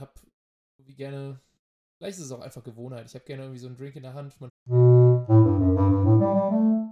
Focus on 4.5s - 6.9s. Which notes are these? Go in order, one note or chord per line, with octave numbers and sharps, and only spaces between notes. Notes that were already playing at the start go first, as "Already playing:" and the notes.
B2
A2
G2
F#2
G2
G2
A2
G3
G3
A3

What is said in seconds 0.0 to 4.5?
hab irgendwie gerne, vielleicht ist es auch einfach Gewohnheit. Ich habe gerne irgendwie so einen Drink in der Hand, man